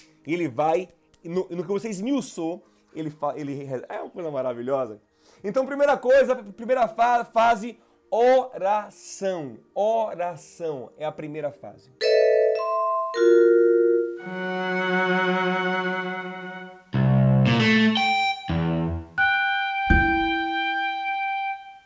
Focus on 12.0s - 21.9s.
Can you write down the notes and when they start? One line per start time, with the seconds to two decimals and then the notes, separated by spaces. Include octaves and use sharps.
12.01 A4 B4 C#5 D#5 E5
12.55 E5 C6
13.14 F4 F#4 A#4
14.21 F#3 F#5
16.94 C2
17.46 A#2
17.59 A3
17.97 G5
18.50 E2
19.18 G5 F#6
19.90 E4 G6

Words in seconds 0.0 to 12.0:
E ele vai, no, no que você esmiuçou, ele, ele é uma coisa maravilhosa. Então, primeira coisa, primeira fa fase, oração. Oração é a primeira fase.